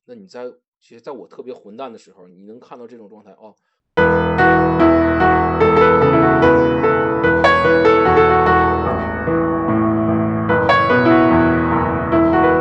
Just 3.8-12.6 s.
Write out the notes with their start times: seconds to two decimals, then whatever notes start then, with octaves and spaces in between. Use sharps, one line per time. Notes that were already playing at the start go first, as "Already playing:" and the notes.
3.97 E1 B4
4.38 E3 F#4
4.79 E2 E4
5.20 E1 F#4
5.60 E1 A4
5.76 A4
5.81 B4
6.01 C#3 A4
6.13 E4
6.22 F#4
6.42 E2 B4
6.83 E3 A4
7.23 E1 B4
7.44 C#5
7.64 E3 B4
7.85 A4
8.05 E2 F#4
8.17 A4
8.29 F#4
8.46 E1 F#4
8.86 A1
9.27 E3
9.68 A2
10.08 A1
10.49 F#1 B4
10.69 C#5
10.90 B2 B4
11.05 E4
11.10 F#4
11.30 E2
11.71 F#1
12.12 E1 E4
12.33 F#4
12.43 B4